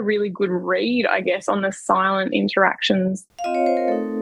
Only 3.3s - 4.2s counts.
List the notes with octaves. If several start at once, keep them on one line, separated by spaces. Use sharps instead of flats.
F5
C4 F4 D#5
C#5
C5
A#4
A3 C4 D#4 A4